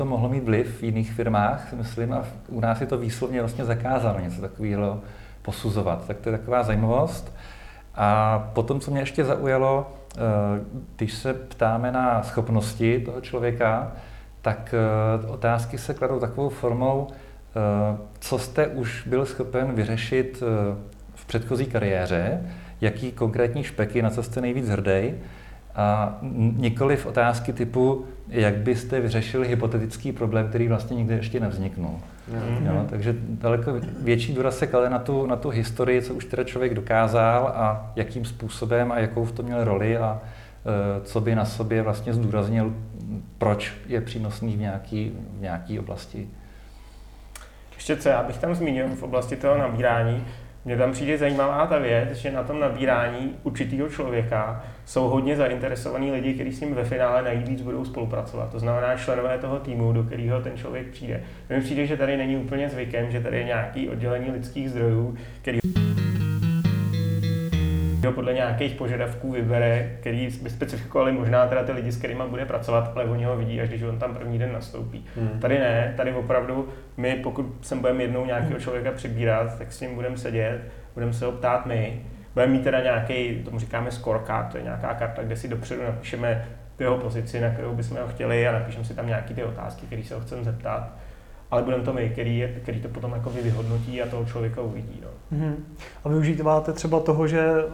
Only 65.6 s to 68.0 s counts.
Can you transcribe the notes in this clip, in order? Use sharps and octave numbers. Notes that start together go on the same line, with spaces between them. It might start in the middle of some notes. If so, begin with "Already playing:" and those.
F#3
G#2 E3 G#3
D#3 F#3
E3
D#3
E3
G#2 D#3 F#3
E3
E3
E2 C3 D#3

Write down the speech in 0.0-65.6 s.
mohlo mít vliv v jiných firmách, myslím, a u nás je to výslovně vlastně zakázáno něco takového posuzovat. Tak to je taková zajímavost. A potom, co mě ještě zaujalo, eh, když se ptáme na schopnosti toho člověka, tak eh, otázky se kladou takovou formou, eh, co jste už byl schopen vyřešit v předchozí kariéře, jaký konkrétní špeky, na co jste nejvíc hrdý, a nikoli v otázky typu, jak byste vyřešili hypotetický problém, který vlastně nikdy ještě nevzniknul. Mm-hmm. Jo, takže daleko větší důraz se klade na tu, na tu historii, co už teda člověk dokázal a jakým způsobem a jakou v tom měl roli a co by na sobě vlastně zdůraznil, proč je přínosný v nějaké v nějaký oblasti. Ještě co já bych tam zmínil v oblasti toho nabírání, mně tam přijde zajímavá ta věc, že na tom nabírání určitého člověka jsou hodně zainteresovaní lidi, kteří s ním ve finále nejvíc budou spolupracovat. To znamená členové toho týmu, do kterého ten člověk přijde. Mně přijde, že tady není úplně zvykem, že tady je nějaký oddělení lidských zdrojů, který